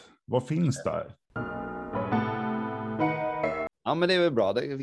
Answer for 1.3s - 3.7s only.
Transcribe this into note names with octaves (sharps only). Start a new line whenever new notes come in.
F#1 B1 B2 F6
A#1 G2 B4 C#5
A2 C3 B3 F#5 A5
D#3 D#4 B4 F#5 A#5 C#7
D#2 C#5 E5 C7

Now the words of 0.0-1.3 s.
Vad finns där?